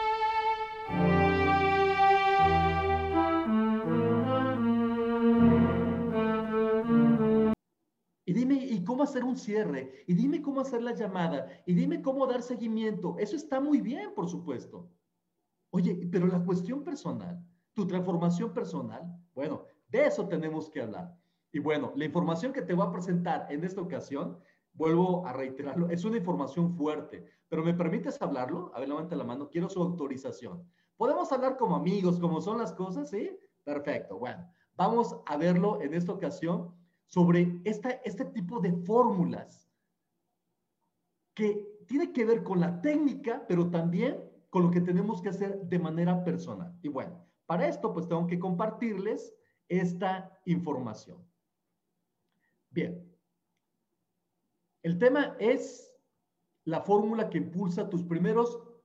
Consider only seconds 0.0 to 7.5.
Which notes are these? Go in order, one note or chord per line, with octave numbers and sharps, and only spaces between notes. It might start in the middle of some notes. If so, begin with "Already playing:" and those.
Already playing: A4
F2 D3 G4
E2 E3
E4
A3
A2 E3 A#3
C4
A#3
F2 C3 E3
A3
A3
E2 D3 A#3
A3